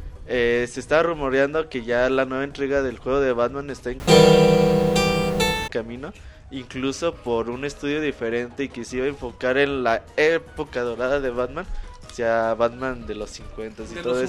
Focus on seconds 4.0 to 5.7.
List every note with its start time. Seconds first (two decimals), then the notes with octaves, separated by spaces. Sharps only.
4.08 E2 D#3 G3 G4
4.96 G4
5.40 A4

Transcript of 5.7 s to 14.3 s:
camino. Incluso por un estudio diferente y que se iba a enfocar en la época dorada de Batman. O sea, Batman de los 50 y De todo los eso.